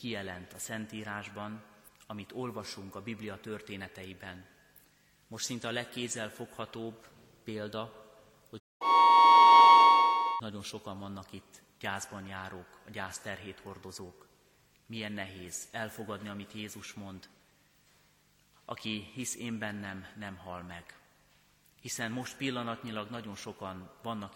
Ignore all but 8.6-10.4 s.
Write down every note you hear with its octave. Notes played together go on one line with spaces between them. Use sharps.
A#5 C#6